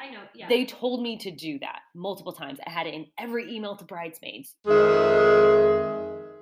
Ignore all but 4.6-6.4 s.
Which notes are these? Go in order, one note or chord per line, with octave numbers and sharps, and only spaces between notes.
F2 D#3 G#3 G#4 E5